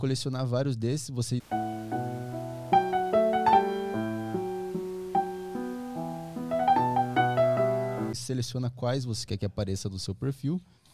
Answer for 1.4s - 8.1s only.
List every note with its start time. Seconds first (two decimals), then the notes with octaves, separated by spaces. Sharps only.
1.51 A2 F#5
1.92 B2 F#5
2.32 E4
2.72 F#3 G5
2.93 F#5
3.13 A3 E5
3.33 F#5
3.46 A5
3.53 G3 G5
3.94 A2
4.34 F#3
4.74 F#3
5.15 F#3 G5
5.55 B3
5.96 E3
6.36 B3
6.51 E5
6.59 F#5
6.68 G5
6.76 B2 A5
6.96 G5
7.16 B2 F#5
7.37 E5
7.57 G3 E5
7.98 A2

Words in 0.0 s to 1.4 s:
colecionar vários desses, você